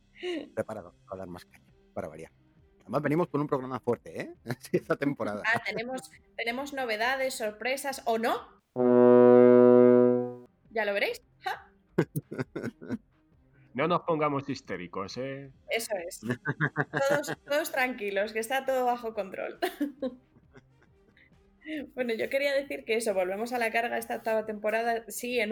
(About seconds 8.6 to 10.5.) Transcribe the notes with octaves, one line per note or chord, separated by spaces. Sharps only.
B2